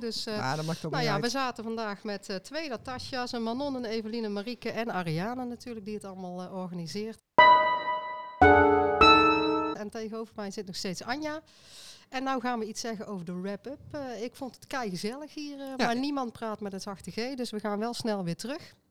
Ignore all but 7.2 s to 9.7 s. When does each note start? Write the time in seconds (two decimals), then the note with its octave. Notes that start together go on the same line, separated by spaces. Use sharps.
7.39 D#5 B5
8.42 D4 G#4 A4 F#5
9.01 D#4 A4 E6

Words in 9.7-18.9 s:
En tegenover mij zit nog steeds Anja. En nou gaan we iets zeggen over de wrap-up. Eh, ik vond het kei gezellig hier, eh, maar niemand praat met het zachte G, dus we gaan wel snel weer terug.